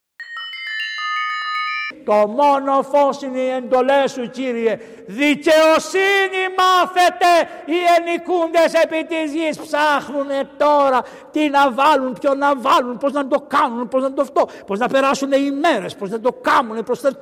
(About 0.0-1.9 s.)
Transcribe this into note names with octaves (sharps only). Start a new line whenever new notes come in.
A#6
E6
C7
A6
F7
D#6
C#7
A6
D#6
C#7
D7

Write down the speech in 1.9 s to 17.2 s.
Το μόνο φως είναι οι εντολές σου Κύριε. Δικαιοσύνη μάθετε οι ενικούντες επί της γης. Ψάχνουνε τώρα τι να βάλουν, ποιο να βάλουν, πώς να το κάνουν, πώς να το αυτό, πώς να περάσουν οι μέρες, πώς να το κάνουν προς